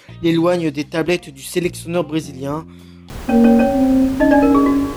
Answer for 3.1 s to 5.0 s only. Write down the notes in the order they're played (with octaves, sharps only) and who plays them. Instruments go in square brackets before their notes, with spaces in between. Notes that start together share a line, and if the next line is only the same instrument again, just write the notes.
[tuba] A#3 [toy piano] C#4 C#5
[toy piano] C#4 C#5
C#4 C#5
[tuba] C4
[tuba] C#4 [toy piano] D#4 D#5
[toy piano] D4 D5
A#4
G#4
F#4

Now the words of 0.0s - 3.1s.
l'éloigne des tablettes du sélectionneur brésilien,